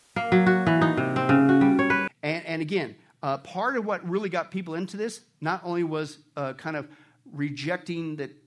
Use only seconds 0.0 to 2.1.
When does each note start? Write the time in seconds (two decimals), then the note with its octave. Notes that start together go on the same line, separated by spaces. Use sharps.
0.16 A#3
0.32 F#3
0.46 F#4
0.67 E3
0.81 D#4
0.97 C3
1.16 C4
1.29 C#3
1.49 F#4
1.61 G3
1.79 C#5
1.90 B4